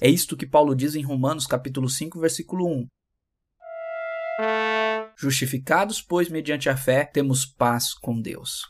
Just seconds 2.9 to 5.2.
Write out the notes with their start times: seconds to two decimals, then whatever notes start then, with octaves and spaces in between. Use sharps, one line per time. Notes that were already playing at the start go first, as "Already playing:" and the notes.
3.62 E5 F5
4.39 A3